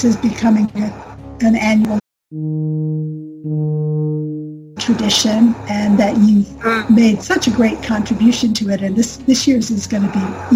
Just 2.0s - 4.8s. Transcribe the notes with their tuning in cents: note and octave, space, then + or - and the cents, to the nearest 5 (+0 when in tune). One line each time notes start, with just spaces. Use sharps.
D#3 -10
D#3 -35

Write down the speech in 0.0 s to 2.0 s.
is becoming a an annual